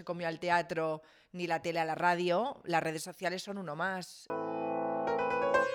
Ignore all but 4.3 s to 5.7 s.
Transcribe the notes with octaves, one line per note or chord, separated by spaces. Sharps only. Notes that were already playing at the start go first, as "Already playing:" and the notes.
Already playing: A2 E3 A3 C4 B4
A#4
B4
B4
C#5
C5